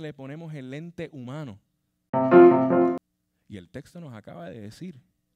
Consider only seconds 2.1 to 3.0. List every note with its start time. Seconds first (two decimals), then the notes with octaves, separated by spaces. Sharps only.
2.13 C3
2.31 F3 C4 F4
2.51 C3
2.70 F3 C4 F4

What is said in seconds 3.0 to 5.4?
Y el texto nos acaba de decir